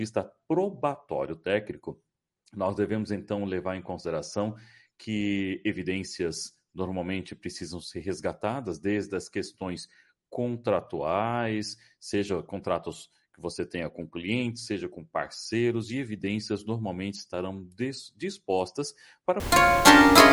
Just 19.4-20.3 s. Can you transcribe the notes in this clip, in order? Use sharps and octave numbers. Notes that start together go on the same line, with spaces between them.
F4 C#5
C#4 D4 G4 A#4 A5 C6
E4 F4 G#4 C#5 D#5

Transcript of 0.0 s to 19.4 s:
vista probatório técnico, nós devemos então levar em consideração que evidências normalmente precisam ser resgatadas desde as questões contratuais, seja contratos que você tenha com clientes, seja com parceiros, e evidências normalmente estarão dispostas para